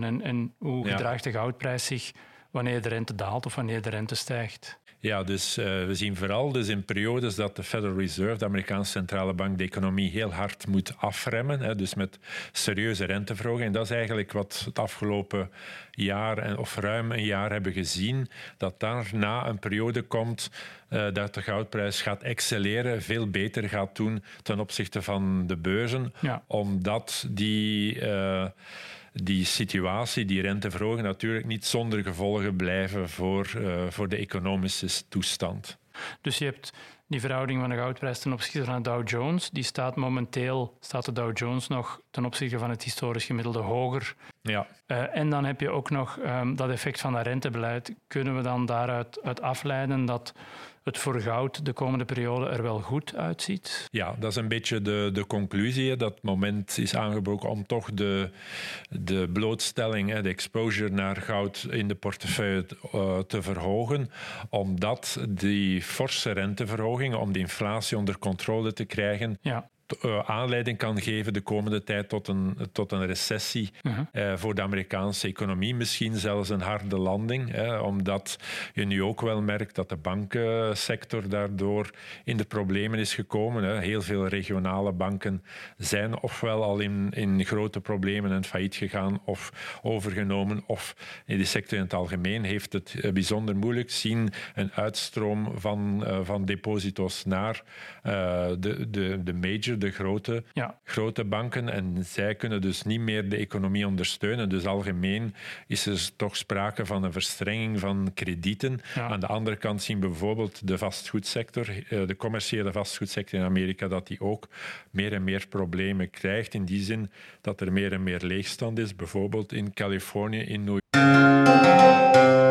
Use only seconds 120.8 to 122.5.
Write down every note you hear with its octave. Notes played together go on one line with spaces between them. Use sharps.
C#3
F4
C4
F#3
C4
C3